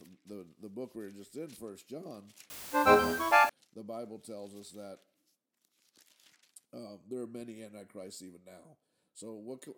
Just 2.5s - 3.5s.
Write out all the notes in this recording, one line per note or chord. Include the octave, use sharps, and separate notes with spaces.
D4 C5
E2 G#2 G#3 C5 G5 E6
E2 G6
E4 C#6
D5 F5 G#5 A5